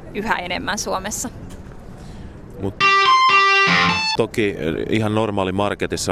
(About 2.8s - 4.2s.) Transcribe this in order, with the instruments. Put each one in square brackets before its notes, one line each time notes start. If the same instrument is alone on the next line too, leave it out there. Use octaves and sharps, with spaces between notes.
[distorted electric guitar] G4
C6
G4
F2
A5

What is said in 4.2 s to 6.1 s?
toki ihan normaali marketissa,